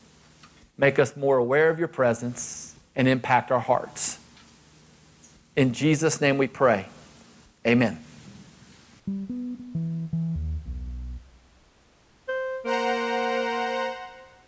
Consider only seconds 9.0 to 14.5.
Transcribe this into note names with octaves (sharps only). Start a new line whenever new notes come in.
G3
B3
B3
E3
E3
D#2
B1
C5
A#3 C5 F#5 A#5